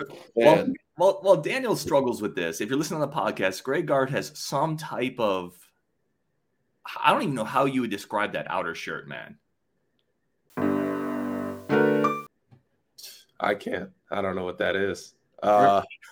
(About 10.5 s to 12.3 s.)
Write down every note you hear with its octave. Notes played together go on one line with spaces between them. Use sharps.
G1 G2
D3 A3 D4 F#4 A#4 B4
D6